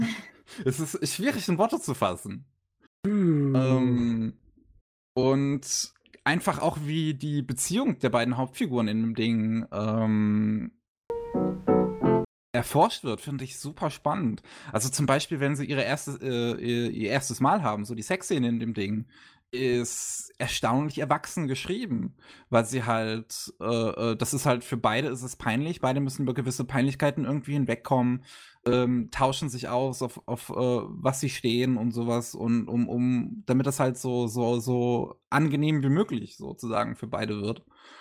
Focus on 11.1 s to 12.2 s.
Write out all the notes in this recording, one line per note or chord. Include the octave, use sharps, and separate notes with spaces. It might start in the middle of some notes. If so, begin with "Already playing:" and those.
Already playing: A#4
D#3 F#3 B3
D#3 F#3 B3 A4
C3 F3 A3